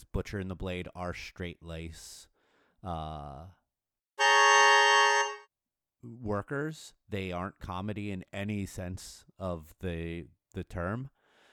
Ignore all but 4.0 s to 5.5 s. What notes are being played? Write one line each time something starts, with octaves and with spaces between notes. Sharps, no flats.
G#4 C#5 A5 A#5 C#6 G6